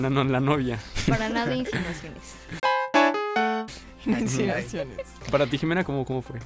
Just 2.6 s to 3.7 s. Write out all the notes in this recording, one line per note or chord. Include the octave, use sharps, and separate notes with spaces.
C5 G#5 B5
D4 E4 C#5 G#5 A5 C#6
G#4
A3 F#5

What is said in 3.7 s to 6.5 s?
insinuaciones. Para ti, Jimena, ¿cómo, ¿cómo fue